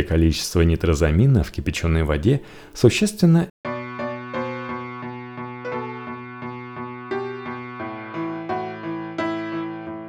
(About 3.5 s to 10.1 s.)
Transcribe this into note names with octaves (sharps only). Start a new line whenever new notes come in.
B2 D5
B2 D5
B2 C5
B2
B2
B2
B4
B2 A4
B2
B2
B2
B2 G4
B2
A2
E3
A2 F#4
E3
A2 E4
E3
A2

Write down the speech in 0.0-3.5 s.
количество нитрозамина в кипяченой воде существенно